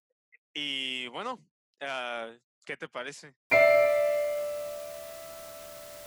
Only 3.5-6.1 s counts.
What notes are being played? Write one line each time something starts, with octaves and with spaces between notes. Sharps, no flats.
D5 E5 C7 D7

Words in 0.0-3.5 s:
Y bueno, uh, ¿qué te parece?